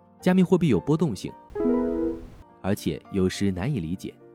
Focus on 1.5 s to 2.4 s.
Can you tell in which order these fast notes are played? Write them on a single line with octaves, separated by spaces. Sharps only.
G#4 E4 B3 A#4 B4